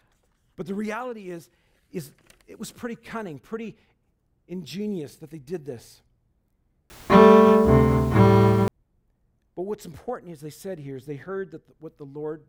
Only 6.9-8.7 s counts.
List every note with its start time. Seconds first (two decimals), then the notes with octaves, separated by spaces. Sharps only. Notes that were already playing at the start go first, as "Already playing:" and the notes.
7.09 G3 A3
7.64 D2 C3
8.10 A2 G3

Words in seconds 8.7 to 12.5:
But what's important, is they said here, is they heard that the, what the Lord